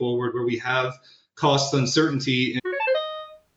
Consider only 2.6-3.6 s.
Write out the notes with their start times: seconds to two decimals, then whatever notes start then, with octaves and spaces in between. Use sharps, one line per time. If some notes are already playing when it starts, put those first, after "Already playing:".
2.65 F#4
2.72 C#5
2.80 A5
2.87 C5
2.94 D#5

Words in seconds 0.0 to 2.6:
forward where we have cost uncertainty,